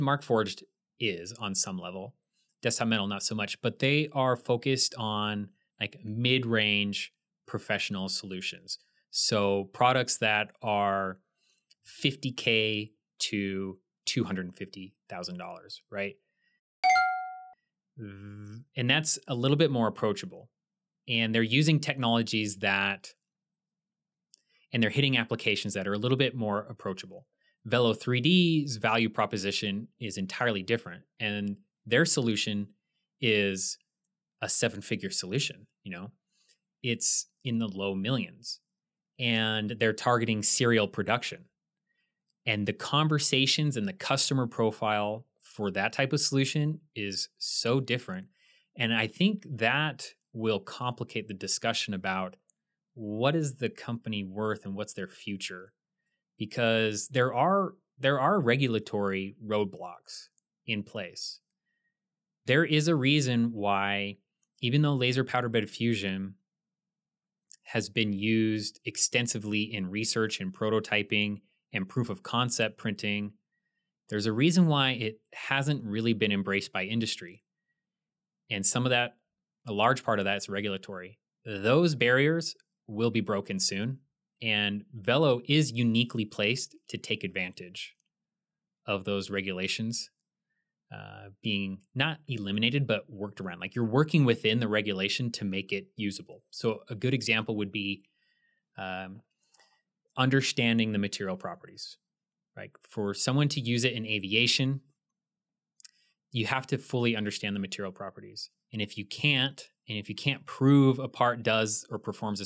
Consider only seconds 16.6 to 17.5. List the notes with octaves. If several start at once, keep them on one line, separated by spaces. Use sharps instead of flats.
F#5
C7
F6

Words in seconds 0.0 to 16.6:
Markforged is on some level, Desktop Metal, not so much, but they are focused on like mid range professional solutions. So products that are 50K to $250,000, right?